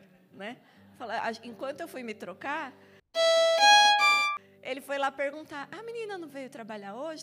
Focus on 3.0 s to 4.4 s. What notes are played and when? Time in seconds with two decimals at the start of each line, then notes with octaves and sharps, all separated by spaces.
3.16 E5
3.59 G#5
4.00 D6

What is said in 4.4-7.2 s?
ele foi lá perguntar: a menina não veio trabalhar hoje?